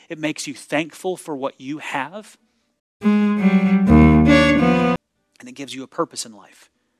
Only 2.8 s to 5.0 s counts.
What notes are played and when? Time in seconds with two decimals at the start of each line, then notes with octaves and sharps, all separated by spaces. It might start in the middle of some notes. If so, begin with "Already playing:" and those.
3.02 G#3
3.38 F#3 G3
3.88 D#2
4.26 D4 C#5
4.59 F3 B3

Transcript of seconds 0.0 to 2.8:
It makes you thankful for what you have,